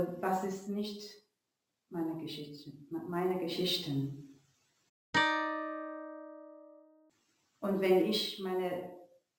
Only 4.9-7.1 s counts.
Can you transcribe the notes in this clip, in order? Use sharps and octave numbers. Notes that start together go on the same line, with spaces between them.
D#4 D5